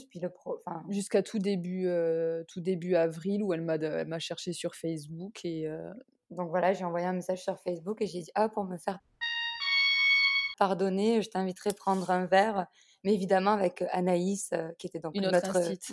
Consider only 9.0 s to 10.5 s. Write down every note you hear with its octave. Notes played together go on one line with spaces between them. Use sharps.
A#5
C#6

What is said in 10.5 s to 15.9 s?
pardonner, je t'inviterai à prendre un verre. Mais évidemment, avec Anaïs, euh, qui était donc Une notre, incite.